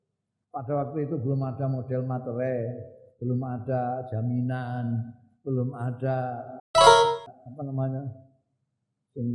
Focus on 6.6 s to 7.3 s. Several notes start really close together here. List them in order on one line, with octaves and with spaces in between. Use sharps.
E5 B5 C#5 F5 A#4